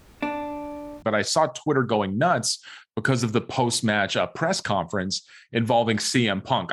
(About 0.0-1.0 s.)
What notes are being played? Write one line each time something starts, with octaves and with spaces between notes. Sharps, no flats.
D4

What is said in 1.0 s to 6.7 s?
But I saw Twitter going nuts because of the post match uh, press conference involving CM Punk.